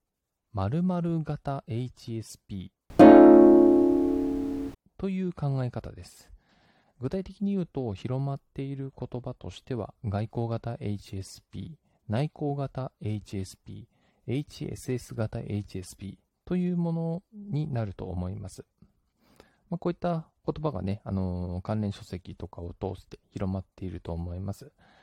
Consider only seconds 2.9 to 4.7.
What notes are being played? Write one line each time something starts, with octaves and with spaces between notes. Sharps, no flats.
A3 C#4 D#4 F4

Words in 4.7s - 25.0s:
という考え方です。具体的に言うと、広まっている言葉としては、外交型 HSP、内向型 HSP、HSS 型 HSP というものになると思います。まあ、こういった言葉がね、あのー関連書籍とかを通して広まっていると思います。